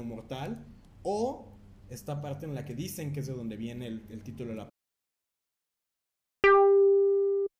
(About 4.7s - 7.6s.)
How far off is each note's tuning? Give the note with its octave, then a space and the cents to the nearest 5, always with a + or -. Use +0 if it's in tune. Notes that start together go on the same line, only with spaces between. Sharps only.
G4 +20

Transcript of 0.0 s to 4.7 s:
mortal. O esta parte en la que dicen que es de donde viene el, el título de la